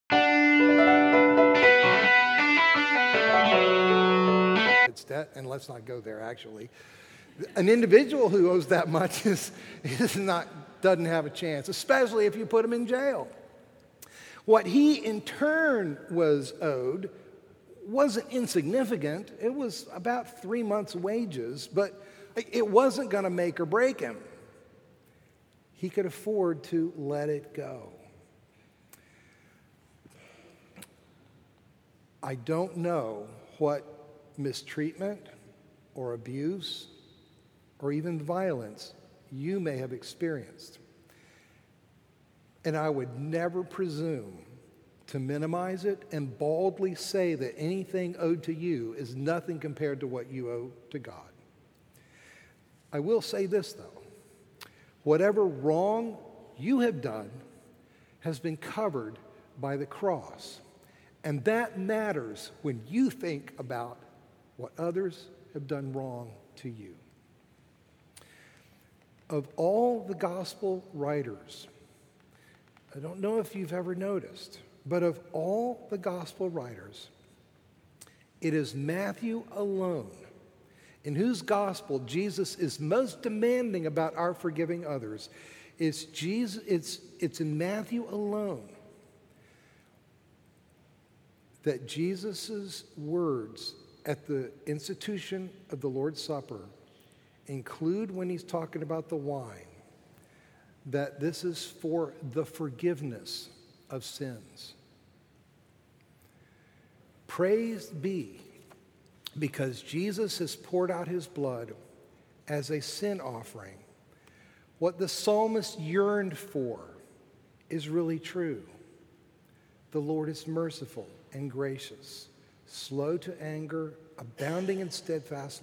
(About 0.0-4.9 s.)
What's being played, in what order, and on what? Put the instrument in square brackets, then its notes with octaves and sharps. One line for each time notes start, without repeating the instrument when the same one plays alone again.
[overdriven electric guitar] D4 [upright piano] D5 F#5
[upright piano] B4
D5
E5
D5 F#5
B4 E5
B4 E5
[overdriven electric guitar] D4
[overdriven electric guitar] B3 [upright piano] B4
[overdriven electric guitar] F#3
A3
B3
D4
E4
D4
B3
[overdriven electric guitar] A3 [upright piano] A4 D5
[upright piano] E5
D5 F#5
[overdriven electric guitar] A3
[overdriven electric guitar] F#3 [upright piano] B4 E5
[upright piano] A4
B4
A4 D5
[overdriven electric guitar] A3
[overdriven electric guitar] B3 [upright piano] B4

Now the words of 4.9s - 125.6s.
its debt, and let's not go there actually, an individual who owes that much is, is not, doesn't have a chance, especially if you put him in jail. What he in turn was owed wasn't insignificant. It was about three months' wages, but it wasn't going to make or break him. He could afford to let it go. I don't know what mistreatment or abuse or even violence you may have experienced. And I would never presume to minimize it and baldly say that anything owed to you is nothing compared to what you owe to God. I will say this, though whatever wrong you have done has been covered by the cross. And that matters when you think about what others have done wrong to you. Of all the gospel writers, I don't know if you've ever noticed, but of all the gospel writers, it is Matthew alone in whose gospel Jesus is most demanding about our forgiving others. It's, Jesus, it's, it's in Matthew alone that Jesus' words at the institution of the Lord's Supper include when he's talking about the wine that this is for the forgiveness of sins. Praise be because Jesus has poured out his blood as a sin offering. What the psalmist yearned for is really true. The Lord is merciful and gracious, slow to anger, abounding in steadfast